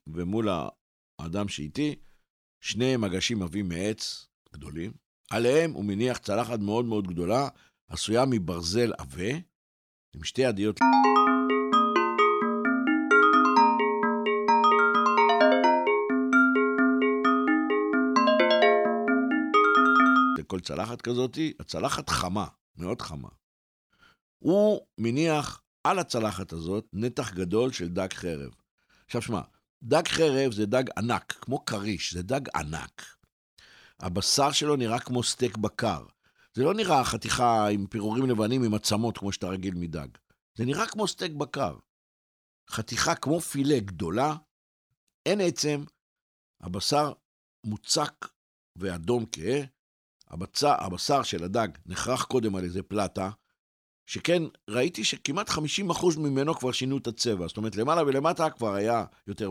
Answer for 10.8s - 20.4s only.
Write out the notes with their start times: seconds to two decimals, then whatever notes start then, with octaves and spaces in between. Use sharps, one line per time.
10.81 C4 A#5
10.93 G#5
11.04 G#4 C6
11.16 D#6
11.27 C4
11.50 G#4
11.72 A#3 D#6
11.96 F4 C6
12.18 G#4 D#6
12.41 A#3
12.65 C4
12.87 D#4
13.11 G#4 F6
13.23 D#6
13.33 C4 D#6
13.45 C6
13.56 A#3 A#5
13.79 G#4
14.03 A#3
14.26 G#4
14.48 A#3 A#5
14.64 D#6
14.72 G#4
14.79 F6
14.94 A#3 D#6
15.06 C6
15.17 G#4 A#5
15.29 F5
15.40 C4 D#5
15.52 C5
15.64 F4 A#5
15.87 G#4
16.10 C4
16.33 C4 F6
16.55 G#4
16.78 C4
17.02 G#4
17.24 C4 D#6
17.48 D#4
17.70 G#4
17.93 C4
18.16 A#3 C6
18.27 D#5
18.40 F4 C5
18.51 D#5
18.62 G#4 F5
18.85 A#3
19.08 C4
19.31 D#4
19.54 G#4 D#6
19.64 F6
19.75 C4 D#6
19.85 F6
19.96 C4 D#6
20.06 F6
20.16 D#6